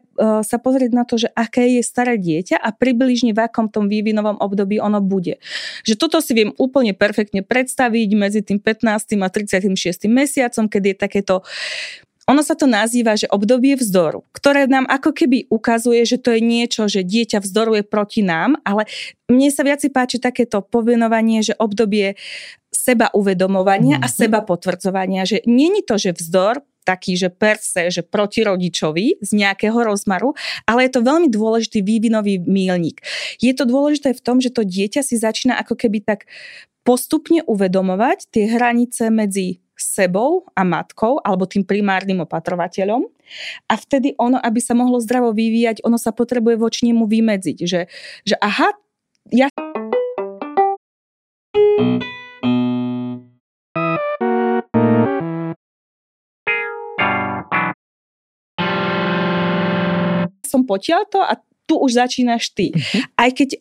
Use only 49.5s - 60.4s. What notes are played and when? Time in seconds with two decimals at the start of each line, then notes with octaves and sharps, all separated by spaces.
49.58 D#4
49.75 A3
49.93 B4
50.18 G3
50.41 D4
50.57 G4
51.55 G#4
51.78 B1
52.01 B4
52.43 B2
53.76 E3 E5 D#6
53.96 D5
54.21 A#3 F#4
54.74 A#2 A3 A#3 D#4
55.05 C#4 G4
55.20 E3
56.47 G#4 A#4
56.98 G2 B2 G3 F4 C#5 F5
57.52 B2 E3 F#3 B3 D4
58.60 F3 G3